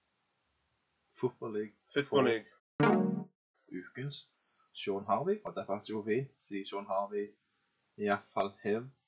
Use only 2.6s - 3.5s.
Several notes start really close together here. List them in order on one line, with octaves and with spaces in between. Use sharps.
D3 A#3 G#3 F#4 F#3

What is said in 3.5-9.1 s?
ukens Sean Harvey. Og det passer jo fint, siden Sean Harvey iallfall har